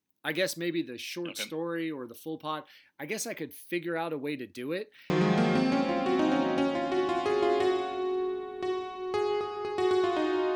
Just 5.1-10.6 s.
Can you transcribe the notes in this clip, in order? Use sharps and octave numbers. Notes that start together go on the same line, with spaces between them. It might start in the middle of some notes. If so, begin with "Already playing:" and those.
Already playing: D#3 F3 F#3 F4 F#4
G#3
A#3
C4
C#4
F4
F#4
D#4
C#4
C#4
F4
F#4
F4
G#4
F4
F#4
F#4
G#4
G#4
G#4
F#4
F#4
F4
D#4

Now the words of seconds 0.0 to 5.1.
I guess maybe the short Okay. story or the full pot. I guess I could figure out a way to do it.